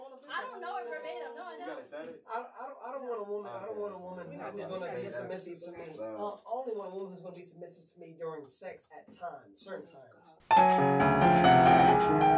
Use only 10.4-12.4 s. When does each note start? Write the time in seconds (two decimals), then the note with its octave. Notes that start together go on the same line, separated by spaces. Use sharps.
10.51 A5
10.56 F#3 G#5
10.78 C#3
11.00 D2
11.21 F3 G5
11.44 C3 F#5
11.66 C2 G5
11.78 G5
11.88 G#3 G#5
12.09 D#3
12.21 G5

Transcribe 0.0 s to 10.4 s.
I don't know it verbatim. No, I You don't. gotta tell it. I, I don't I don't want a woman I don't want a woman who's gonna be submissive to me. Uh, I only want a woman who's gonna be submissive to me during sex at times, certain Oh, times.